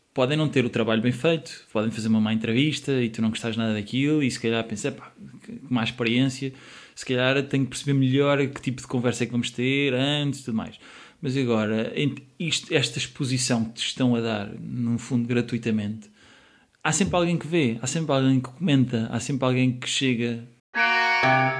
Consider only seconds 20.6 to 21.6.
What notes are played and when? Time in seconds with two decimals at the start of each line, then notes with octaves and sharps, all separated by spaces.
20.75 A#3 F#4 G#6 C#7 D7
21.23 C3